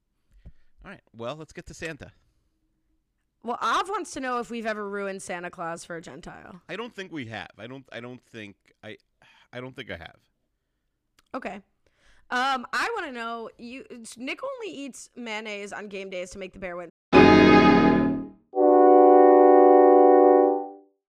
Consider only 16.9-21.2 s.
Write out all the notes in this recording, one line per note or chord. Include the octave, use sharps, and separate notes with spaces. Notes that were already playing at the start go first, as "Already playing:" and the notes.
D#1 F#2 F#3 D#4 G#4 D#7
D4 F#4 G4 B4